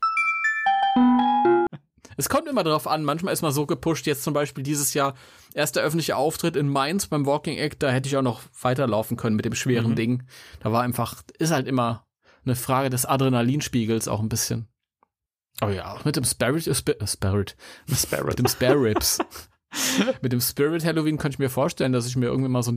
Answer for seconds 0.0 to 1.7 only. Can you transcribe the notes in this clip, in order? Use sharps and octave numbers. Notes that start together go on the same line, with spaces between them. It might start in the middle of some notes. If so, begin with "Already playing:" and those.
E6
D7
A6
G5
G5
B3
G#5
F4